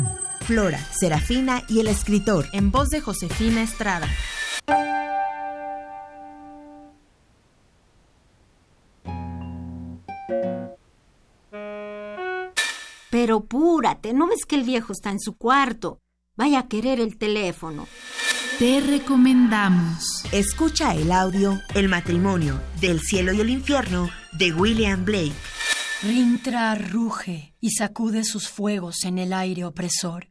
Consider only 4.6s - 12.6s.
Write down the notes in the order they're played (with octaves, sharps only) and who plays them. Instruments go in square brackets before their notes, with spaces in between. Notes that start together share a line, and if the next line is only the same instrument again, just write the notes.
[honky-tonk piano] D4 G5
[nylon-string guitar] F2 B2 G#5
[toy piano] B5
[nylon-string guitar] G5
[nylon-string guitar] A#3 [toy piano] F4 C#5 F5
[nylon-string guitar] A2 F#3 B3 [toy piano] F5
[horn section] G#3
F#4